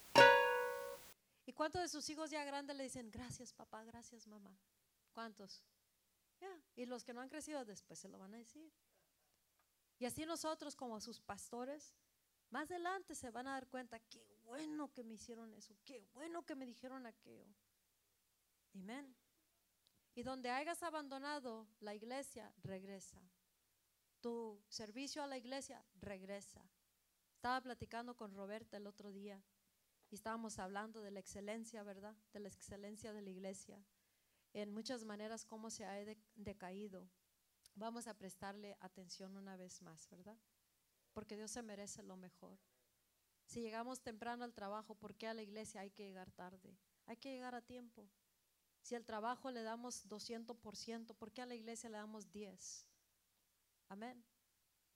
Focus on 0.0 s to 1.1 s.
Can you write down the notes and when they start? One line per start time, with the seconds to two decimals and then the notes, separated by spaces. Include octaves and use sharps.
0.15 B4 C#5 A#5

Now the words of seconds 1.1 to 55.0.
¿Y cuántos de sus hijos ya grandes le dicen, gracias papá, gracias mamá? ¿Cuántos? Ya, Y los que no han crecido después se lo van a decir. Y así nosotros como sus pastores, más adelante se van a dar cuenta, qué bueno que me hicieron eso, qué bueno que me dijeron aquello. Amén. Y donde hayas abandonado la iglesia, regresa. Tu servicio a la iglesia, regresa. Estaba platicando con Roberta el otro día y estábamos hablando de la excelencia, ¿verdad? De la excelencia de la iglesia. En muchas maneras, cómo se ha de- decaído. vamos a prestarle atención una vez más, ¿verdad? Porque Dios se merece lo mejor. Si llegamos temprano al trabajo, ¿por qué a la iglesia hay que llegar tarde? Hay que llegar a tiempo. Si al trabajo le damos 200%, ¿por qué a la iglesia le damos 10? Amén.